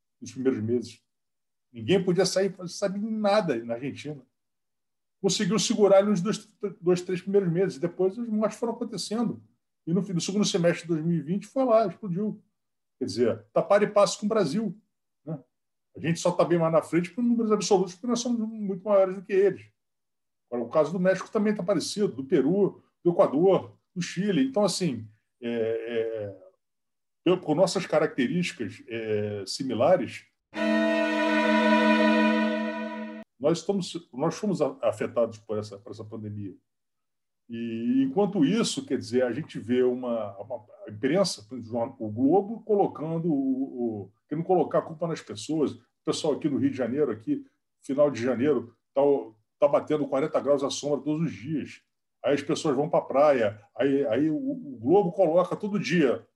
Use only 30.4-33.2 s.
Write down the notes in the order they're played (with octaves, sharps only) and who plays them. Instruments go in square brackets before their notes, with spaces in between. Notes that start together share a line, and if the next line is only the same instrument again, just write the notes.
[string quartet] A3 D#4 B4 D#5 E5